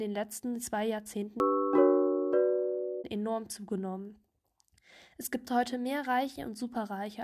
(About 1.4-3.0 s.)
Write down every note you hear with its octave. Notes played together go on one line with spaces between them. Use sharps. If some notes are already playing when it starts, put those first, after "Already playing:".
Already playing: D4 G4 B4 C#6 E6
D4 F#4 A#4 C#5
F#4 B4 D5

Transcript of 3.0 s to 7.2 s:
enorm zugenommen. Es gibt heute mehr Reiche und Superreiche